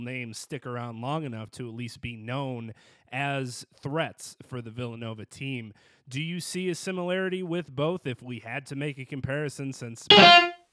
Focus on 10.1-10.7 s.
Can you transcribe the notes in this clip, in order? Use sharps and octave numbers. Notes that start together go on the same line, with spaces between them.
G#4
G3
F4